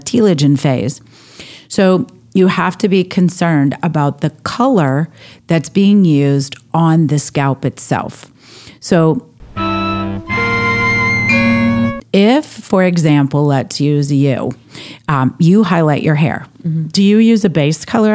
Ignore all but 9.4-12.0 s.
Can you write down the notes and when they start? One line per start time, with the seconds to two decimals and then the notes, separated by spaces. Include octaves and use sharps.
9.57 G2 E4 E6
10.30 G2 A#2 A#4 C6 C7
11.29 A#3 C#5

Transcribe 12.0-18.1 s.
if, for example, let's use you, um, you highlight your hair. Do you use a base color